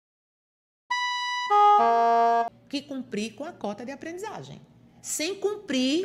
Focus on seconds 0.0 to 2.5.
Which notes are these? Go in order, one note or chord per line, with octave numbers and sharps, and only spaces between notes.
B5
G#4
A#3